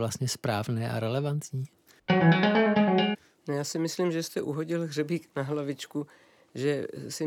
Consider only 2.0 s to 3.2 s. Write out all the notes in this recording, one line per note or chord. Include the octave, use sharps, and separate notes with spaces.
F#3
E3
F#3
G#3
A3
G#3
G#3
F#3
G#3